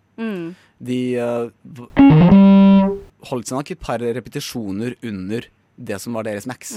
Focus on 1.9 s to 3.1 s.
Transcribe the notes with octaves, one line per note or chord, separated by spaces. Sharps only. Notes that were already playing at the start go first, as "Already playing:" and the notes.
C#4
D#3
F3
G3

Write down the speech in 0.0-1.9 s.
Mm. De eh,